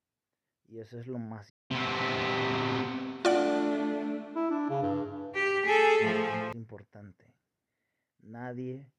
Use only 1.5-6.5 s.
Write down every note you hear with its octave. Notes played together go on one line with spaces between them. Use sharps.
C3 B3
A3 D4 F4 D5 F#5
E4
D4
C#3
G2
G4
G#4 A4
A2 F3